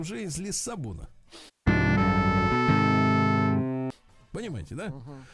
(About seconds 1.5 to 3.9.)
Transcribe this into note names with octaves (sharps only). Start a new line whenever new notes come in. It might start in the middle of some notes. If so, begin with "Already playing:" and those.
C2 G#2 C3 F3 G#3 D4
G#1 F#2 G3 A4
B2
G#2 C3 D#3